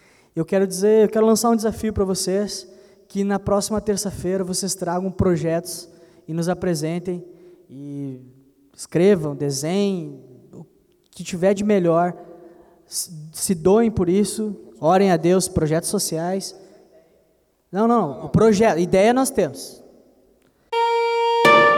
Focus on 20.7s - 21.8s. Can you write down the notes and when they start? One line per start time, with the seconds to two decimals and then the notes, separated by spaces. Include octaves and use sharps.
20.73 A#4
21.45 D5